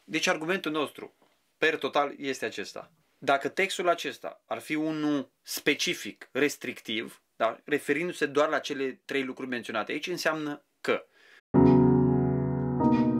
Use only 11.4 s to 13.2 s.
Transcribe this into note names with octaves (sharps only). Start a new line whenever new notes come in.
E2 C#3 F#3
B2 A#3 D#4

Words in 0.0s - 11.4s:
Deci argumentul nostru, per total, este acesta. Dacă textul acesta ar fi unul specific, restrictiv, da, referindu-se doar la cele trei lucruri menționate aici, înseamnă că